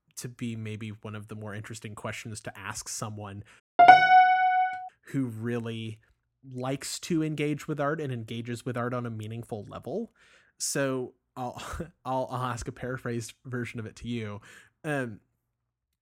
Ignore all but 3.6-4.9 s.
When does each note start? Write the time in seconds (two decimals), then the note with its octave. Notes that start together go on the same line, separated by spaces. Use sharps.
3.79 F5
3.88 F#5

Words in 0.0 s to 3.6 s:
to be maybe one of the more interesting questions to ask someone